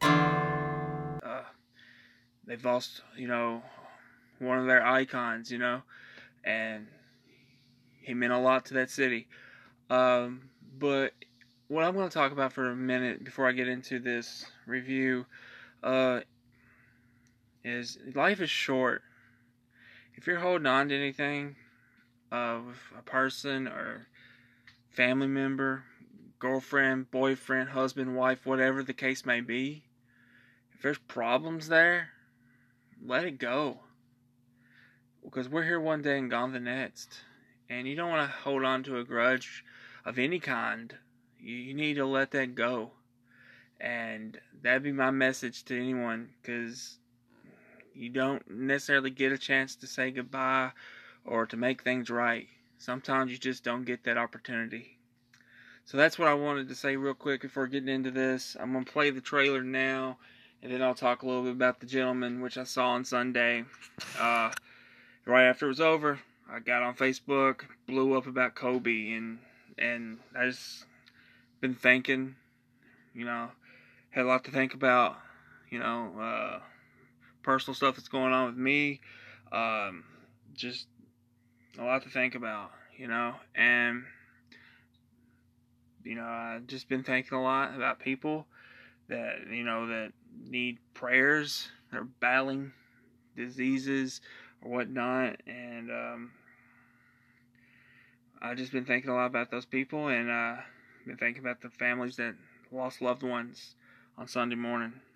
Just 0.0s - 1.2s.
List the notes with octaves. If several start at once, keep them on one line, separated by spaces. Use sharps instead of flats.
E2 D3 F4 B5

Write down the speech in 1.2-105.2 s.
Uh, they've lost, you know, one of their icons, you know, and he meant a lot to that city. Um, but what I'm going to talk about for a minute before I get into this review uh, is life is short. If you're holding on to anything of a person or family member, girlfriend, boyfriend, husband, wife, whatever the case may be, if there's problems there, let it go. Because we're here one day and gone the next. And you don't want to hold on to a grudge of any kind. You need to let that go. And that'd be my message to anyone because you don't necessarily get a chance to say goodbye or to make things right. Sometimes you just don't get that opportunity. So that's what I wanted to say real quick before getting into this. I'm going to play the trailer now, and then I'll talk a little bit about The Gentlemen, which I saw on Sunday. Uh, right after it was over, I got on Facebook, blew up about Kobe, and and I just been thinking, you know, had a lot to think about, you know, uh, personal stuff that's going on with me, um, just a lot to think about, you know, and you know, I've just been thinking a lot about people that you know that need prayers, they're battling diseases or whatnot, and um, I've just been thinking a lot about those people, and uh, been thinking about the families that lost loved ones on Sunday morning.